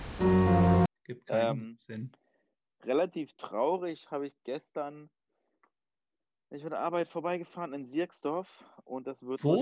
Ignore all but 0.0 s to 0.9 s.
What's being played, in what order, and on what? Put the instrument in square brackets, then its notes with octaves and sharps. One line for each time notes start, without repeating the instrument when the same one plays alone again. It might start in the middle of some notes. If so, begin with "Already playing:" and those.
[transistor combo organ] F#2 [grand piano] F#3
[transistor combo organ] F3